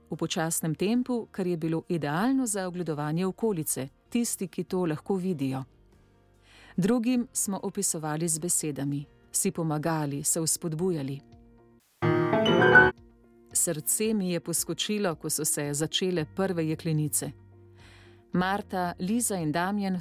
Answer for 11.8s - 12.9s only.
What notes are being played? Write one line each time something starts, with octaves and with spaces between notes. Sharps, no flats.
A#2 D#3
A3
F3 G3 A#3 F#7
E1 F#4 B4 G6
D#2 F#4 F#6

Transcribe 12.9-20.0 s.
Srce mi je poskočilo, ko so se začele prve jeklenice. Marta, Liza in Damien